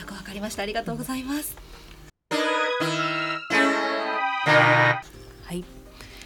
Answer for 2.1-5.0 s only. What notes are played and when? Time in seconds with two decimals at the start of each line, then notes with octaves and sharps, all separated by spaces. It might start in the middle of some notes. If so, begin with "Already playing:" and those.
2.31 D4 D#4 A#4 B4 D#6 G#6
2.80 D#3 E4 E6 F6
3.50 G#3 A3 C#4 E4 A#6
3.98 G5 B5 D#6
4.46 B2 D3 A#3 D#4 F4 A#6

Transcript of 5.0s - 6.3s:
はい。